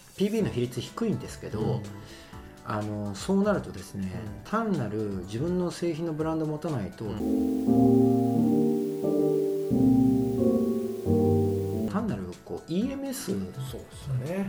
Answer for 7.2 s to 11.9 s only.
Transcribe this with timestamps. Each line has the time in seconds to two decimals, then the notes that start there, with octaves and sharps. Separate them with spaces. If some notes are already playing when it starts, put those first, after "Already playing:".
Already playing: D#2 D#3 A3 C4 F#4
7.67 A#2 G3 C4 G4
8.34 D#3 G3 A#3 D4
9.02 D#3 G3 D4 A4 D5
9.70 C2 A#2 G3 C4 G4
10.38 A2 G3 A#3 F#4 C5
11.05 G2 D#3 G3 A#3
11.73 A2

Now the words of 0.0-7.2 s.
PB の比率低いんですけど、あのそうなるとですね、単なる自分の製品のブランドを持たないと、うん。